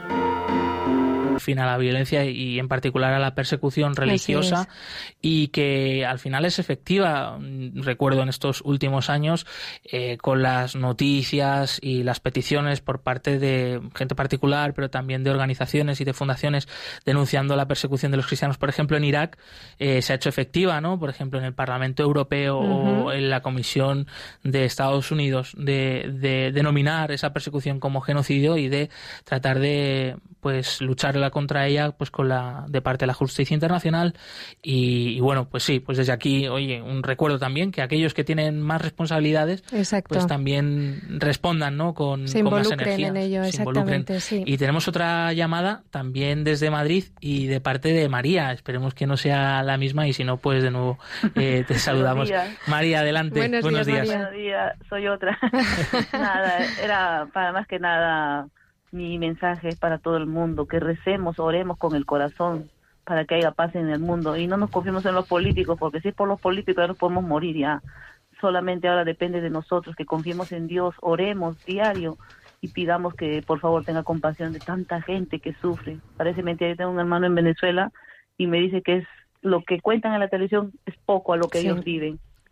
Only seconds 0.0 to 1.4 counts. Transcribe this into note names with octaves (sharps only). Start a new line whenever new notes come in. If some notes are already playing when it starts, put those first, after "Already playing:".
Already playing: F3 A4
F2 A#4
F2
C3
C#3